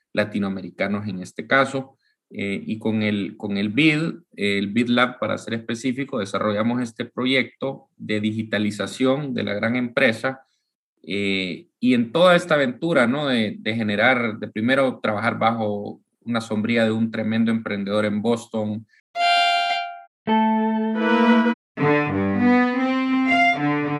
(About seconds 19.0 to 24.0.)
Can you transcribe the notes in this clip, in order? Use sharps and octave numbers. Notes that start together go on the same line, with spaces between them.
F5 G5
A3 A4
A#3 E4 B4
D3
G2
B3
C4
F5
D3